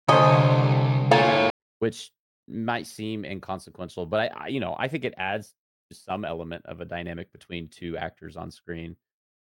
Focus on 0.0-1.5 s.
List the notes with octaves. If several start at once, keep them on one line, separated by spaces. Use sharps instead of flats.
C2 D3 C5 C#5 D#5 G#5
A#3 F4 A4 C#5 G#5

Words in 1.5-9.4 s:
Which might seem inconsequential, but I, I, you know, I think it adds some element of a dynamic between two actors on screen,